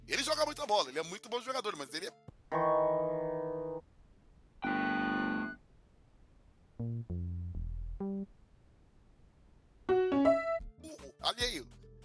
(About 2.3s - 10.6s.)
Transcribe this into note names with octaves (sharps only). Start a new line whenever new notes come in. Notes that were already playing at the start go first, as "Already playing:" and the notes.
D#3 E3 C#6
G1 A3 G5 F#6
A#2
F2
E1
G3
F#4
C#4
E5